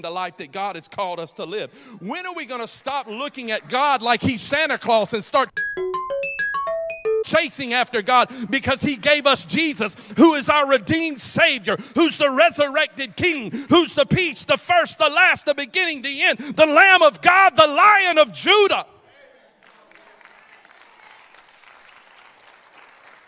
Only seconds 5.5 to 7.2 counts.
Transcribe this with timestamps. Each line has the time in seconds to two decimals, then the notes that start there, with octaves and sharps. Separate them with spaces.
5.57 G#6
5.77 F#4
5.94 C6
6.10 C#5
6.23 E7
6.39 G#6
6.54 C#6
6.67 E5
6.90 D#7
7.05 A4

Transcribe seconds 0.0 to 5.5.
the life that God has called us to live? When are we going to stop looking at God like He's Santa Claus and start